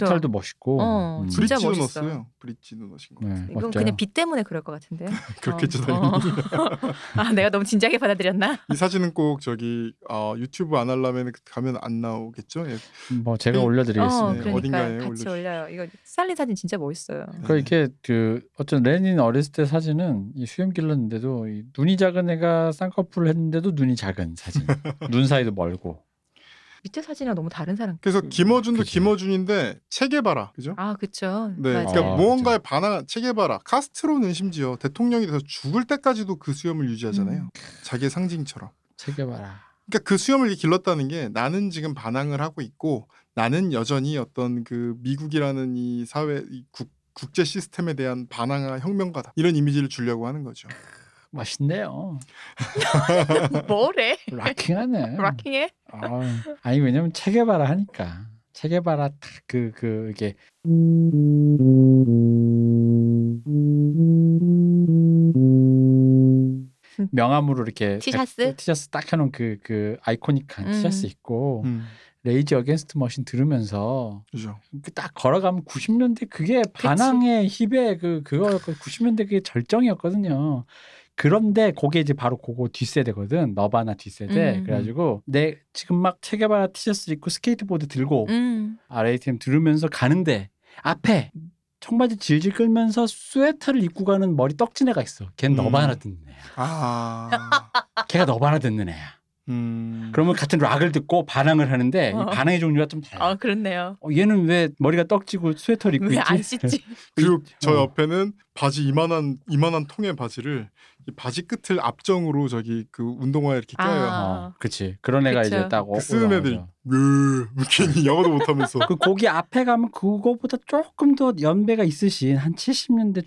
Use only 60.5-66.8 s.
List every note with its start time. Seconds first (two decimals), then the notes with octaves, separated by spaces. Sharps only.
60.66 E3
61.12 D3
61.59 C3
62.06 A#2
63.47 D3
63.94 E3
64.40 F3
64.87 E3
65.35 C3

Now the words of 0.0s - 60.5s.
스타일도 멋있고. 어, 음. 진짜 브릿지도 멋있어. 넣었어요. 브릿지도 넣으신 거. 네, 이건 멋져요. 그냥 빛 때문에 그럴 것 같은데요. 그렇겠죠 어, 당연히. 어. 아 내가 너무 진지하게 받아들였나? 이 사진은 꼭 저기 어, 유튜브 안 하려면 가면 안 나오겠죠? 예. 뭐 제가 네. 올려드리겠습니다. 어, 네, 그러니까 어딘가에 같이. 올려요. 이거 스탈린 사진 진짜 멋있어요. 그 이렇게 그 어쩐 레닌 어렸을 때 사진은 이 수염 길렀는데도 이 눈이 작은 애가 쌍꺼풀을 했는데도 눈이 작은 사진. 눈 사이도 멀고. 밑에 사진이랑 너무 다른 사람. 그래서 김어준도 그치. 김어준인데 체게바라 그죠? 아 그쵸. 네, 맞아요. 그러니까 아, 무언가에 반항 체게바라 카스트로는 심지어 대통령이 돼서 죽을 때까지도 그 수염을 유지하잖아요. 음. 자기의 상징처럼. 챙겨봐라. 그러니까 그 수염을 길렀다는 게 나는 지금 반항을 하고 있고 나는 여전히 어떤 그 미국이라는 이 사회 이 국, 국제 시스템에 대한 반항과 혁명가다 이런 이미지를 주려고 하는 거죠. 멋있네요. 뭐래? rocking하네. rocking해? 아, 아니 왜냐면 체 게바라 하니까 체 게바라 딱그그 이게